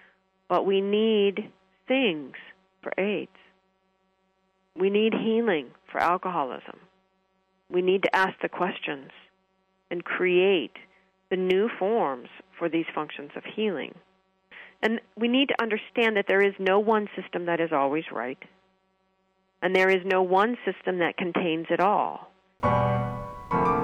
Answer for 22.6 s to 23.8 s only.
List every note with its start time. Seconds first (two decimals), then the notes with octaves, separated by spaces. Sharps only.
22.63 E2 B2 G3 B3 B5 C#6
23.51 D2 C3 F3 A#3 B5 C#6
23.65 D6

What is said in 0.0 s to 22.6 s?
but we need things for AIDS. We need healing for alcoholism. We need to ask the questions and create the new forms for these functions of healing. And we need to understand that there is no one system that is always right. And there is no one system that contains it all.